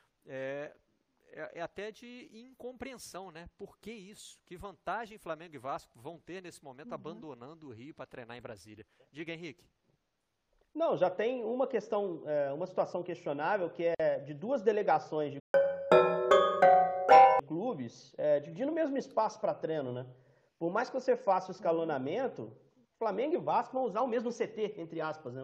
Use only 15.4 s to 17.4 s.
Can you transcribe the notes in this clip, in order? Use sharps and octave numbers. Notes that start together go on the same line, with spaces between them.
C#5
F#4 B4 D5 D#5 A5 E6
G4 C#5 D5 C#6 D#6
C#5 F5 F#5
B4 C5 D#5 G5 A#5 B5